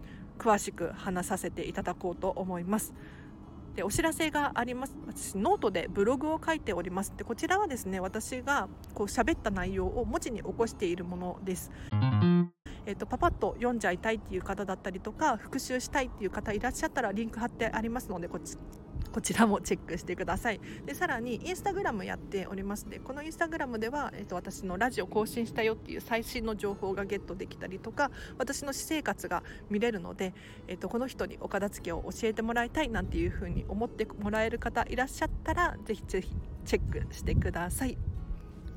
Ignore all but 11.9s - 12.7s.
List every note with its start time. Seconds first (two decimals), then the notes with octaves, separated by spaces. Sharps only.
11.92 G#2
12.02 C3
12.12 G#2
12.22 F3